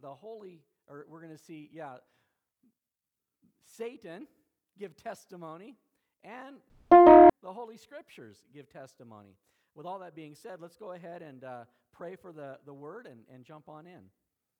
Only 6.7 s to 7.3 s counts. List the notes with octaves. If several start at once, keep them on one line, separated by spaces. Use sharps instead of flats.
F4
D#4